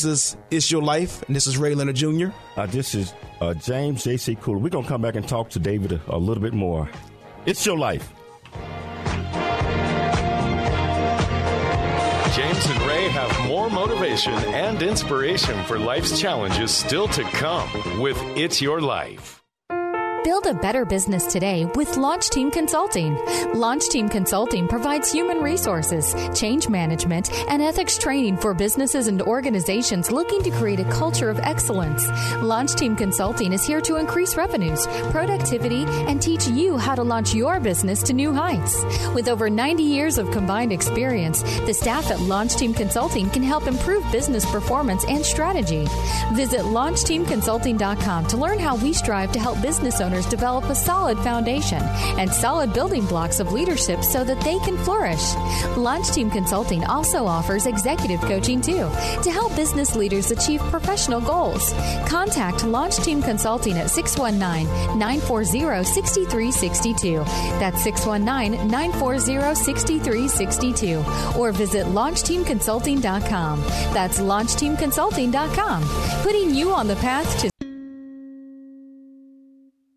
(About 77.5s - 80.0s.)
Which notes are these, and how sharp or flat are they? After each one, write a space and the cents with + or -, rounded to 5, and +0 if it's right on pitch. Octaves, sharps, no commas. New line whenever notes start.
C#4 -45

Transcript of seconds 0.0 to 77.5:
is It's Your Life, and this is Ray Leonard Jr. Uh, this is uh, James J.C. Cooley. We're going to come back and talk to David a, a little bit more. It's Your Life. James and Ray have more motivation and inspiration for life's challenges still to come with It's Your Life. Build a better business today with Launch Team Consulting. Launch Team Consulting provides human resources, change management, and ethics training for businesses and organizations looking to create a culture of excellence. Launch Team Consulting is here to increase revenues, productivity, and teach you how to launch your business to new heights. With over 90 years of combined experience, the staff at Launch Team Consulting can help improve business performance and strategy. Visit LaunchTeamConsulting.com to learn how we strive to help business owners owners develop a solid foundation and solid building blocks of leadership so that they can flourish. Launch Team Consulting also offers executive coaching too to help business leaders achieve professional goals. Contact Launch Team Consulting at 619 940 6362. That's 619 940 6362. Or visit LaunchTeamConsulting.com. That's LaunchTeamConsulting.com. Putting you on the path to